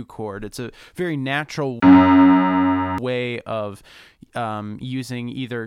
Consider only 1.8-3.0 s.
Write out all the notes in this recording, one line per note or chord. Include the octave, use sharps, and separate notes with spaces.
F#2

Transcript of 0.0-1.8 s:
chord. It's a very natural